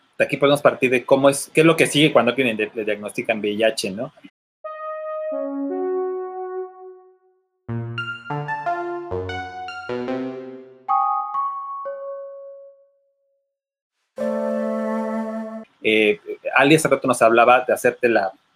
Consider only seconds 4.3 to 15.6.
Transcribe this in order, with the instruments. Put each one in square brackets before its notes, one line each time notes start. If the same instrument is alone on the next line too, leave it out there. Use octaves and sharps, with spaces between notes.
[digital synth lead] D#5
C#4
F#4
[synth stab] A#2
F6
D3
A5
F4
F#2
F#5
F6
B2
C3
[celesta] G5 G#5 C#6 D#6
C#6
C#5
[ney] A3 [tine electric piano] C5 D5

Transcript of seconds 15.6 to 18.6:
Eh, Ali hace rato nos hablaba de hacerte la,